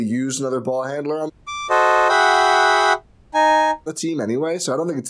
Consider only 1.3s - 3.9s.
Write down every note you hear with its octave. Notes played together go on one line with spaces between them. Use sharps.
D6
F#4 A4 C5 D#5
F#4 G#4 E5 F#5 G5 B5
D#4 G#5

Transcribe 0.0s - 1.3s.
use another ball handler on